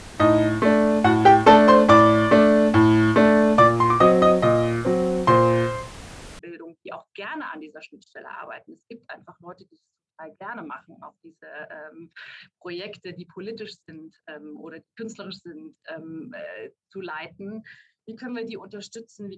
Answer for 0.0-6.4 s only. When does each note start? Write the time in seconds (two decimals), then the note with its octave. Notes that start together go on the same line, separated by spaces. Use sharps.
0.19 A2 D#4 D#5
0.62 A3 D4
1.04 A2 F#4 F#5
1.25 G4 G5
1.46 A3 D4 A4 A5
1.68 C5 C6
1.88 A2 D5 D6
2.31 A3 D4
2.74 A2
3.16 A3 D4
3.58 A#2 D5 D6
3.80 C6
3.90 D6
4.00 F#3 C4 D#5 D#6
4.22 D#5 D#6
4.42 A#2 D#5 D#6
4.85 F#3 C4
5.27 A#2 C5 C6